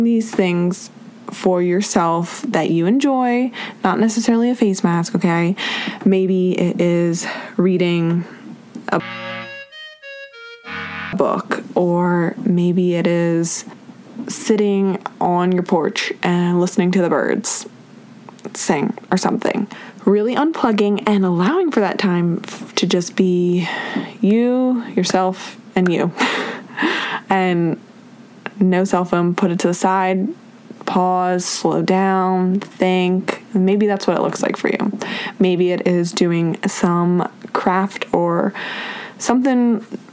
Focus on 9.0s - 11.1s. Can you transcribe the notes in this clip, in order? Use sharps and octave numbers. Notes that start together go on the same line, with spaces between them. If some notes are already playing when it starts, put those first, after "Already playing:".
Already playing: A#2 F#3 A#3
C#5
C#5
D#5
C#5
A#4
F#2 E3 G#3 B3 A#4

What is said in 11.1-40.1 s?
book, or maybe it is sitting on your porch and listening to the birds sing or something. really unplugging and allowing for that time to just be you, yourself, and you. and no cell phone, put it to the side, pause, slow down, think. Maybe that's what it looks like for you. Maybe it is doing some craft or something,